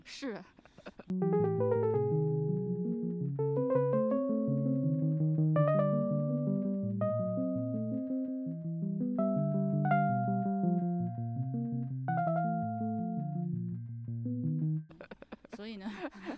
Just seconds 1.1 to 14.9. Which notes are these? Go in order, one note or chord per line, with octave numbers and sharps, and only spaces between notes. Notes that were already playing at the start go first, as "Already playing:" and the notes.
Already playing: F#3
E3 G4
G#4
A2 G4
A2 B4
A2 A#4
A4
C3 G#4
D#3
C3
F#3
F3
A#3
F3
C#3
C#3 A4
C4 B4
C5
C#3 B4
A3 C5
C4 C#5
A3
C#3
C4
D#3
D#3
D#3
D#3
D3 D5
D#5
G3 D5
A#3
D3
B3
G3
G3
A2
A#2 D#5
F#3
C4
A#2
A3
C4
C4
C4
E3
E3
G3
B3
G3 E5
D3
G3
D3
F#5
G3 F5
B2
G3
G3
F3
F3
A#2
A#2
C3
A#3
C3
C3
E3 F#5
F5
E3 E5
F5
A3
A2
A3
F3
D3
F3
A#2
A#2
A#2
A#2
B3
D#3
D#3